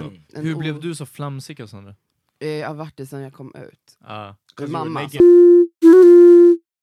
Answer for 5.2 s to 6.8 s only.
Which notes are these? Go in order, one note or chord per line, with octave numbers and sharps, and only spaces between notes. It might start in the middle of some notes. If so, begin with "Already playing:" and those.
Already playing: F4
E4
F#4
F4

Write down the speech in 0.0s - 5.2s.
En, en Hur blev du så flamsig Cassandra? Eh, Jag har varit det sedan jag kom ut. Were Mamma alltså.